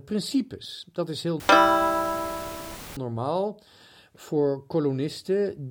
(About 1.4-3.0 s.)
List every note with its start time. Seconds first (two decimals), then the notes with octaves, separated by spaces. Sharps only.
1.49 G3 E4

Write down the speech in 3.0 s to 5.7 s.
normaal voor kolonisten